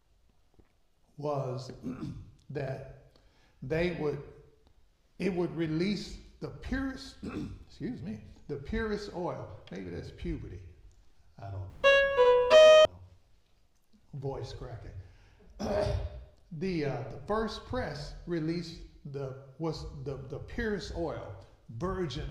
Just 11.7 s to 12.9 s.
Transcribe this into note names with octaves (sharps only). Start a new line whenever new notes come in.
C#5
B4
D#5